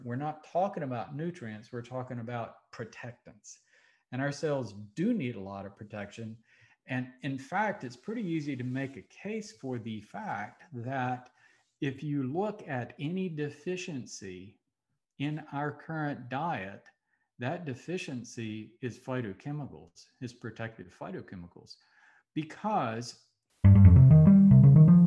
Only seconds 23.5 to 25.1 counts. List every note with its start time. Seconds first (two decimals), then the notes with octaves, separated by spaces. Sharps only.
23.64 G2
23.75 G2
23.85 F2
23.96 C3
24.11 D#3
24.27 G3
24.51 C3
24.63 C#3
24.76 D#3
24.88 F3